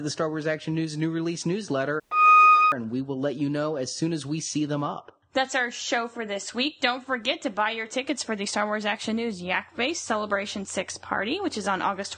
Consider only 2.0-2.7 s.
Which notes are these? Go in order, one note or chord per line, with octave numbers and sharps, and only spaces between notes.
D#6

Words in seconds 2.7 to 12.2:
and we will let you know as soon as we see them up. That's our show for this week. Don't forget to buy your tickets for the Star Wars Action News Yakface Celebration 6 party, which is on August